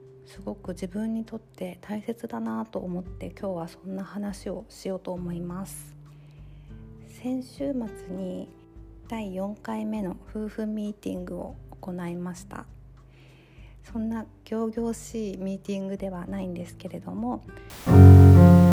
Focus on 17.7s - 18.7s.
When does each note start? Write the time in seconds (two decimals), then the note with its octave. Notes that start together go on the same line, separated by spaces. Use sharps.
17.87 F#2 C#3
18.34 F3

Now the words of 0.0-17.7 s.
すごく自分にとって大切だなと思って今日はそんな話をしようと思います。先週末に 第4回目の夫婦ミーティングを行いました。そんな仰々しいミーティングではないんですけれども